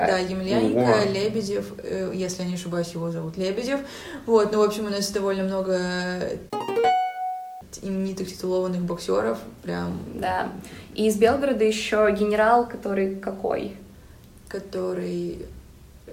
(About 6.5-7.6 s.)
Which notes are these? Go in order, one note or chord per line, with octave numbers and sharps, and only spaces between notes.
G#4
A#5
G4
A#4
F#5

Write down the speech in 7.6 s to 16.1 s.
именитых титулованных боксеров, прям, Да. И из Белгорода еще генерал, который какой? который...